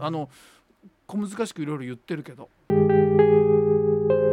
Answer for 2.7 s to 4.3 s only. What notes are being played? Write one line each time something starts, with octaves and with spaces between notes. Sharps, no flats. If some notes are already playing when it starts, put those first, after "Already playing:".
Already playing: G2 D#3 G#3 G4 G#4
G4
G#4
C5